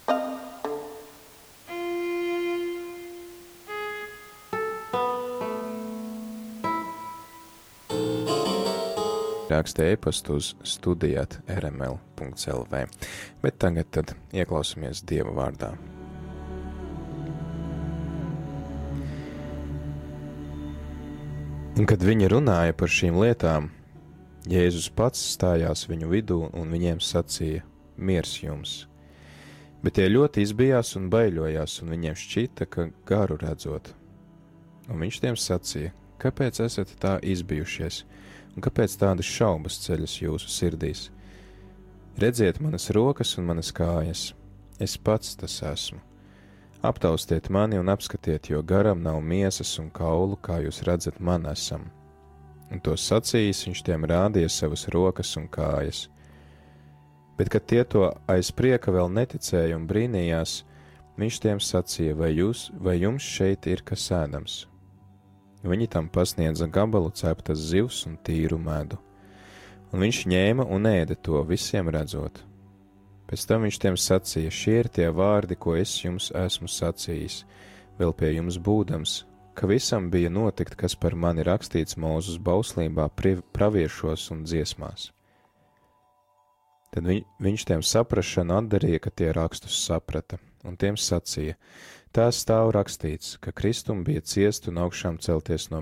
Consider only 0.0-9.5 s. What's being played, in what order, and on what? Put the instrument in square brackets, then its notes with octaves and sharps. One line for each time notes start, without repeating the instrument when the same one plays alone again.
[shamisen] C4 D#5 F5
D3
[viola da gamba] F4
G#4
[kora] A4
B3
A3
E4
[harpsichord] A#1 G#2 A4
D3 G#3 C#4 E4 F4 G#4
F#3 G3 A3 A#3 C4 E4
G4 A#4 C#5 E5
A2 G#3 G#4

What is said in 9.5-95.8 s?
rakstīt e-pastu uz studijāt rml.lv. Bet tagad tad ieklausāmies Dieva vārdā. Un kad viņi runāja par šīm lietām, Jēzus pats stājās viņu vidū un viņiem sacīja: Miers jums! Bet tie ļoti izbijās un baidījās, un viņiem šķita, ka garu redzot. Un viņš tiem sacīja: Kāpēc esat tā izbijušies, un kāpēc tādas šaubas ceļas jūsu sirdīs? Redziet manas rokas un manas kājas, es pats tas esmu. Aptaustiet mani un apskatiet, jo garam nav miesas un kaulu, kā jūs redzat, man esam. Un to sacījis, viņš tiem rādīja savas rokas un kājas. Bet, kad tie to aiz prieka vēl neticēja un brīnījās, viņš tiem sacīja, vai, jūs, vai jums šeit ir kas ēdams? Viņi tam pasniedza gabalu ceptas zivs un tīru medu, un viņš ņēma un ēda to visiem redzot. Pēc tam viņš tiem sacīja: Šie ir tie vārdi, ko es jums esmu sacījis, vēl pie jums būdams, ka visam bija notikt, kas par mani rakstīts mūzes bauslībā, praviešos un dziesmās. Tad viņ, viņš tiem saprašanu atdarīja, ka tie rakstus saprata, un tiem sacīja: Tā stāv rakstīts, ka Kristum bija ciest un augšām celties no